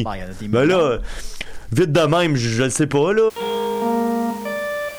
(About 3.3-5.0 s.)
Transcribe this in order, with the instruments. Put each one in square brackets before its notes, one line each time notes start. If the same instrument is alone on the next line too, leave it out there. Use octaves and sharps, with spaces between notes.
[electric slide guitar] G#3 A#4
[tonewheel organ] A#3
D5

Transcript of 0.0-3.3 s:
Ben, il y en a des Ben là, vite de même, je, je le sais pas, là.